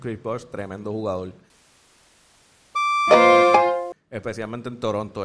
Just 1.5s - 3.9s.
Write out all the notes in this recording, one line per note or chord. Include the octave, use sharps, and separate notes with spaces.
D6
A#3 F4 B4 C5 D#5
G#5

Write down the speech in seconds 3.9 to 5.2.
especialmente en Toronto.